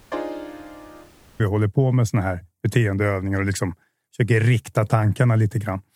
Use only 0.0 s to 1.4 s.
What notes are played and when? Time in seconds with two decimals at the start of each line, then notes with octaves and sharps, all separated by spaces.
0.12 D4 D#4 F4 G#4 C5 D5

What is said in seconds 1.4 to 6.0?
vi håller på med såna här beteendeövningar och liksom försöker rikta tankarna lite grann.